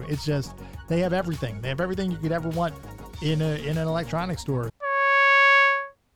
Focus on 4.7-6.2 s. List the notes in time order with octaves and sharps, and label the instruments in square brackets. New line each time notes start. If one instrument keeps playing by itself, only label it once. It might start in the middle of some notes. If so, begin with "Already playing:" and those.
[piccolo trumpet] C#5